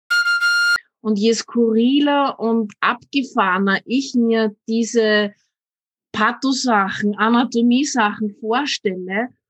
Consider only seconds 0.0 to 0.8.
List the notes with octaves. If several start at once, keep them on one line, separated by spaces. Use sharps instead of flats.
F6
F6
F6